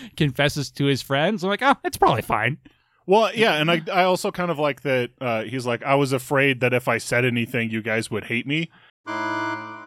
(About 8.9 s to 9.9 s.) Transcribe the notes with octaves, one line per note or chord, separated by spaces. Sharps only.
A2 D#4 E4 C6 D6 F#6